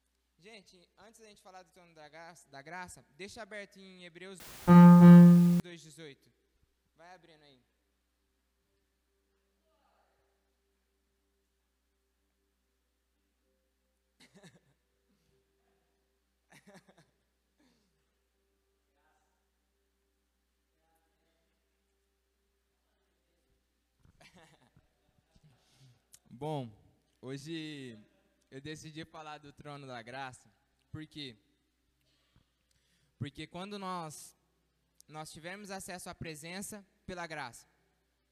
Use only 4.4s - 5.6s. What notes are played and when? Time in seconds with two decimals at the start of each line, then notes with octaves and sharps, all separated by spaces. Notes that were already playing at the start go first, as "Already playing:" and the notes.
4.68 F3
5.01 F3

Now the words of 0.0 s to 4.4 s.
Gente, antes da gente falar do trono da graça, da graça deixa aberto em Hebreus